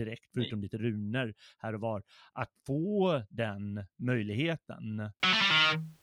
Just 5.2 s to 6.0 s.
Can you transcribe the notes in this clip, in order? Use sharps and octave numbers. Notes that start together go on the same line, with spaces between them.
F#3
A3
G3
D#3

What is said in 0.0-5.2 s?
direkt, förutom lite runor här och var, att få den möjligheten.